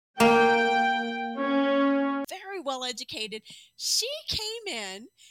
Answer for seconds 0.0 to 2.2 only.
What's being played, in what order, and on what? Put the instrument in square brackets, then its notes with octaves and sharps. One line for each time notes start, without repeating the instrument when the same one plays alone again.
[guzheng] A#3 [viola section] G5
[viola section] C#4